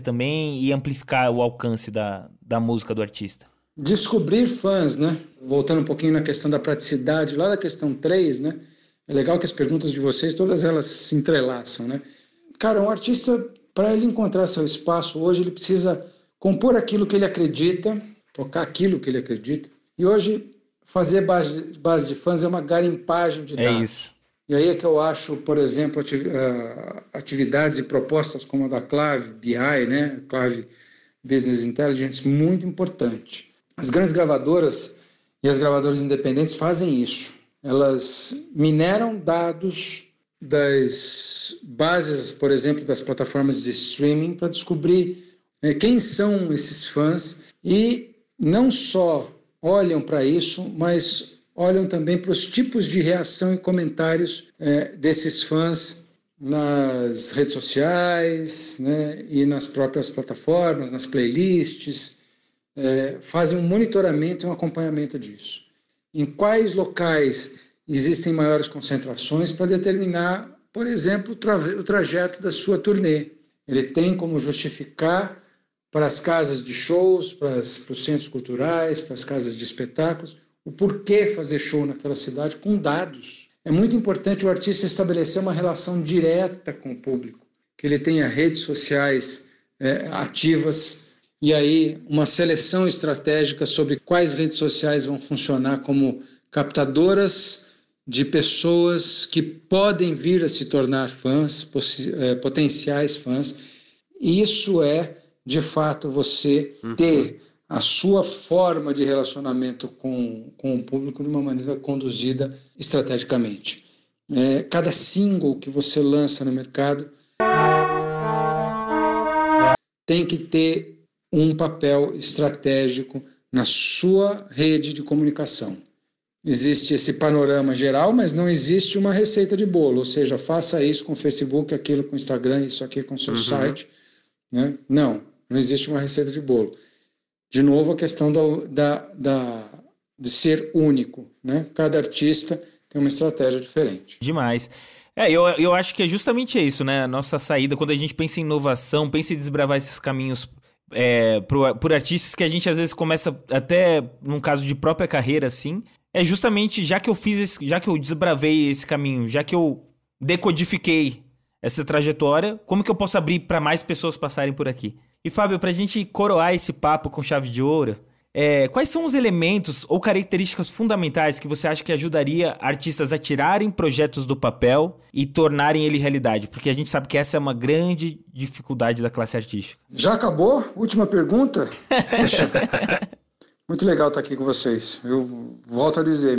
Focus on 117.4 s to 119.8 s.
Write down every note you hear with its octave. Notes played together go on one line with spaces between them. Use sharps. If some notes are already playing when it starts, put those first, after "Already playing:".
Already playing: A3 F#4
D#3
D#3
A3
A3
D#4
D#4
C3